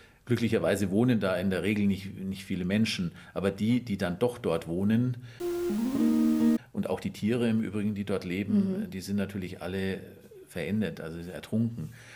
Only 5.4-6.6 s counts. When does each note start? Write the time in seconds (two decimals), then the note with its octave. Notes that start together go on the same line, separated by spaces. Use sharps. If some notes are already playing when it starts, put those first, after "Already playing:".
Already playing: F4
5.70 G#3
5.78 A#3
5.85 C4
5.92 C#4
5.95 G#3
5.99 A#3 D#4
6.40 A#3